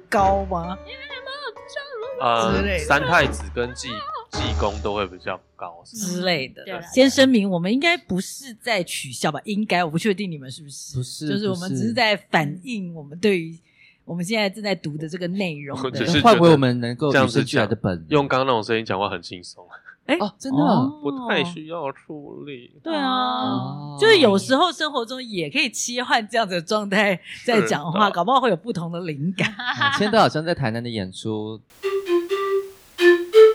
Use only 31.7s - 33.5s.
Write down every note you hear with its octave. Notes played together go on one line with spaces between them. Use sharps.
G4
F4
G4
F4
A4